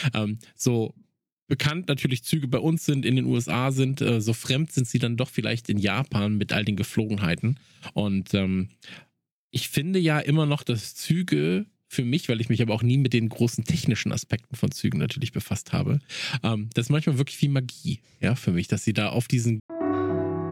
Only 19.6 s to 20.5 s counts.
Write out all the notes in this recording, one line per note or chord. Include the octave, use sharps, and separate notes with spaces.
E4
G2 F#4
E3